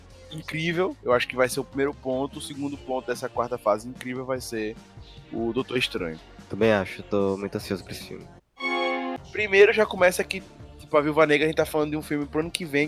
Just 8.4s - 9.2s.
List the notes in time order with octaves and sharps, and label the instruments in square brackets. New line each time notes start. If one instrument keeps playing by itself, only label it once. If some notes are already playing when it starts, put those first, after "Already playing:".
[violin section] C4 F4 G#4 C#6